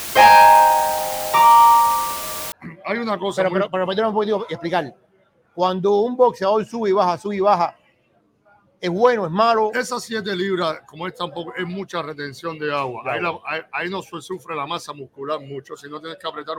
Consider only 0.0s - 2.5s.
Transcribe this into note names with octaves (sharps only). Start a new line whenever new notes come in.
C5 D#5 G5 G#5 A#5
A#5 D6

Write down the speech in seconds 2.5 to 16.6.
hay una cosa Pero, muy- pero, pero permíteme un poquito explicar. Cuando un boxeador sube y baja, sube y baja, es bueno, es malo. Esas 7 libras, como es tampoco, es mucha retención de agua. Ahí, la- ahí- ahí no su- sufre la masa muscular mucho, sino tienes que apretar